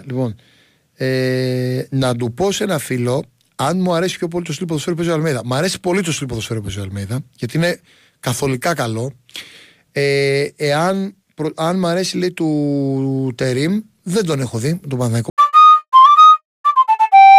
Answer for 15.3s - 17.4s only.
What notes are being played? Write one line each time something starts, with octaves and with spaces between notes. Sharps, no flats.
D6
D#6
C6
D6
D#6
D6
C6
A5
A5
G5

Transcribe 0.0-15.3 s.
Λοιπόν, ε, να του πω σε ένα φίλο, αν μου αρέσει πιο πολύ το στυλ ποδοσφαίρου που παίζει ο Αλμέιδα. Μ' αρέσει πολύ το στυλ ποδοσφαίρου που παίζει ο Αλμέιδα, γιατί είναι καθολικά καλό. Ε, εάν προ- αν μ' αρέσει λέει του Τερίμ, δεν τον έχω δει, τον Παναθηναϊκό